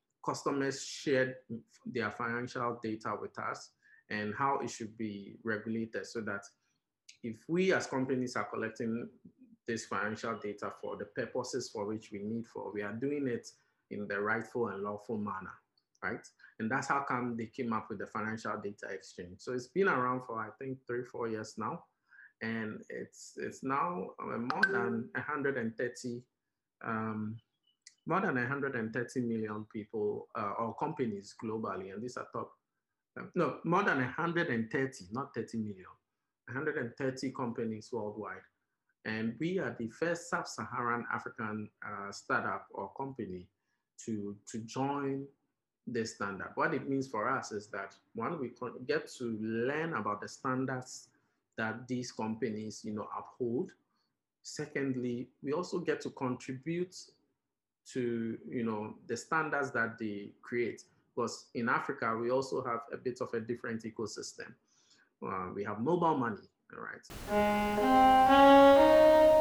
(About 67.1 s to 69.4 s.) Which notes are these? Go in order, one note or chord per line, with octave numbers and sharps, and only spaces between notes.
G#3
C4
C#4
D#4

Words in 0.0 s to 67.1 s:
customers share their financial data with us and how it should be regulated so that if we as companies are collecting this financial data for the purposes for which we need for, we are doing it in the rightful and lawful manner, right? And that's how come they came up with the financial data exchange. So it's been around for I think three, four years now, and it's it's now more than 130, um, more than 130 million people uh, or companies globally, and these are top. Um, no, more than 130, not 30 million, 130 companies worldwide. And we are the first sub-Saharan African uh, startup or company to, to join this standard. What it means for us is that one, we get to learn about the standards that these companies, you know, uphold. Secondly, we also get to contribute to, you know, the standards that they create. Because in Africa, we also have a bit of a different ecosystem. Uh, we have mobile money, all right?